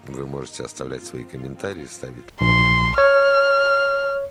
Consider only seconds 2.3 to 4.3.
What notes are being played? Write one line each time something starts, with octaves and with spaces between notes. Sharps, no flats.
A#1 C6
C#5 F6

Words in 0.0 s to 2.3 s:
вы можете оставлять свои комментарии, ставить